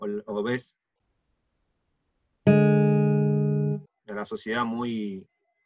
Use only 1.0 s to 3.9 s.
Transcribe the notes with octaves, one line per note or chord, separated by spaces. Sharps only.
D3 G#3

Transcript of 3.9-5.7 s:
a la sociedad muy,